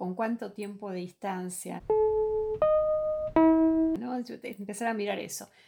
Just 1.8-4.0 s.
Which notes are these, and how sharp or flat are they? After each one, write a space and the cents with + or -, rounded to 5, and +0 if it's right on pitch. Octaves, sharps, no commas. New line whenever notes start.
A4 -35
D#5 -15
E4 -40